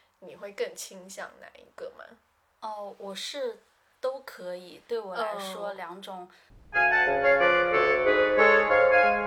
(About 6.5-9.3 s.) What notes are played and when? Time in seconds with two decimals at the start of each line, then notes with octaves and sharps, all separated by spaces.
6.74 D2 F5 G#5
6.91 F#5 A5
7.07 C#3
7.23 C#5 F5
7.40 F3 B4 D5
7.72 D2 A4 C#5
8.05 G#2 G#4 B4
8.38 G#3 A4 C#5
8.70 G#2 C#5 F5
8.92 F5 G#5
9.03 G#3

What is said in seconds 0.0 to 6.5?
你会更倾向哪一个吗？哦，我是都可以，对我来说两种，